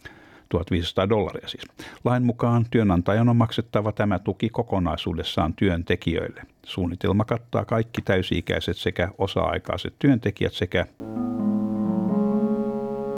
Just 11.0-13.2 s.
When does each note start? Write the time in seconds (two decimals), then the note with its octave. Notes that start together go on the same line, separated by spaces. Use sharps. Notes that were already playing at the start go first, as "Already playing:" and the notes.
Already playing: A2 C#4
11.16 B3
11.39 G#3
11.75 G#3
11.86 F#3
12.08 C#3 G#3
12.32 A3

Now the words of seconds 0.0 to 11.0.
1500 dollaria siis. Lain mukaan työnantajan on maksettava tämä tuki kokonaisuudessaan työntekijöille. Suunnitelma kattaa kaikki täysi-ikäiset sekä osa-aikaiset työntekijät sekä